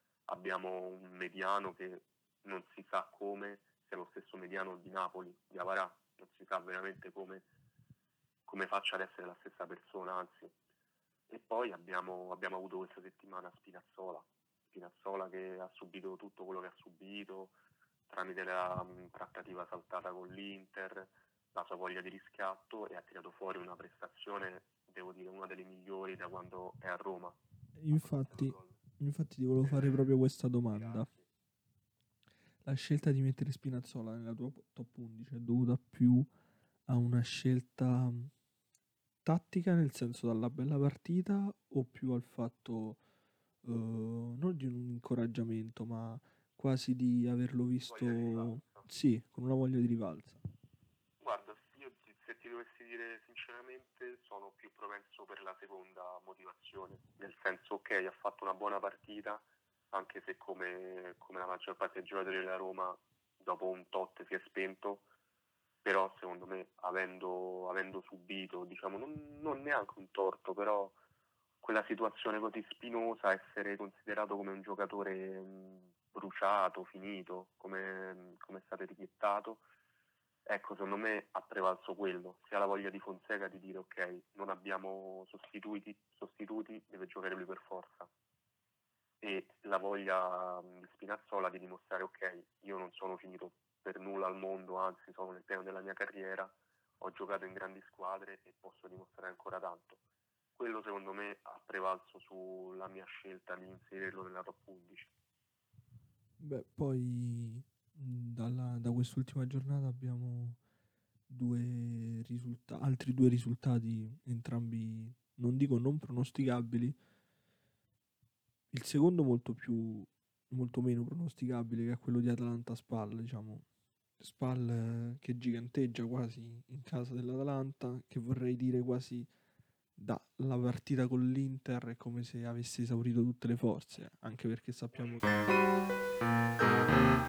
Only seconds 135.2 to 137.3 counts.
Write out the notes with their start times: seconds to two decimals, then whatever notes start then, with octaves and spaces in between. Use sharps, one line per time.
135.23 G#2 C5 A6
135.48 G3 F#4 C5 B5 D#7
135.90 B4
136.21 A#2
136.59 G#2 B2 G#4 A#4 E6 G6
136.88 D#2 C3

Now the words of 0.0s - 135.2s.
abbiamo un mediano che non si sa come sia lo stesso mediano di Napoli, di Avarà, non si sa veramente come, come faccia ad essere la stessa persona, anzi. E poi abbiamo, abbiamo avuto questa settimana Spinazzola, Spinazzola che ha subito tutto quello che ha subito tramite la um, trattativa saltata con l'Inter, la sua voglia di riscatto e ha tirato fuori una prestazione, devo dire, una delle migliori da quando è a Roma. Infatti, infatti ti volevo fare proprio questa domanda. La scelta di mettere Spinazzola nella tua top 11 è dovuta più a una scelta tattica, nel senso dalla bella partita, o più al fatto uh, non di un incoraggiamento, ma quasi di averlo visto, sì, con una voglia di rivalsa? Guarda, io se ti dovessi dire sinceramente sono più propenso per la seconda motivazione, nel senso ok, ha fatto una buona partita, anche se come, come la maggior parte dei giocatori della Roma dopo un tot si è spento, però secondo me avendo, avendo subito, diciamo, non, non, neanche un torto, però quella situazione così spinosa, essere considerato come un giocatore bruciato, finito, come, come è stato etichettato, ecco, secondo me ha prevalso quello, sia la voglia di Fonseca di dire ok, non abbiamo sostituti, sostituti deve giocare lui per forza e la voglia di Spinazzola di dimostrare ok, io non sono finito per nulla al mondo, anzi sono nel pieno della mia carriera, ho giocato in grandi squadre e posso dimostrare ancora tanto. Quello secondo me ha prevalso sulla mia scelta di inserirlo nella top 11. Beh, poi dalla, da quest'ultima giornata abbiamo due risulta- altri due risultati, entrambi non dico non pronosticabili. Il secondo molto più molto meno pronosticabile che è quello di Atalanta Spal, diciamo Spal eh, che giganteggia quasi in casa dell'Atalanta, che vorrei dire quasi dalla partita con l'Inter è come se avesse esaurito tutte le forze, anche perché sappiamo